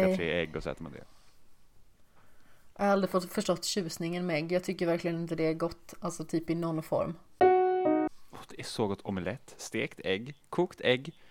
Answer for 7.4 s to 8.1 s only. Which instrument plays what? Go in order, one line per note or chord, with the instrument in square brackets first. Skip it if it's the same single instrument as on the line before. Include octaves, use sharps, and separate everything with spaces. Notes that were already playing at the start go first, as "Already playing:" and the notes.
[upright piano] F#4
D#4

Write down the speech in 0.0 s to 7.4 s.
kokar tre ägg och så äter man det. Jag har aldrig fått förstått tjusningen med ägg. Jag tycker verkligen inte det är gott, alltså typ i någon form.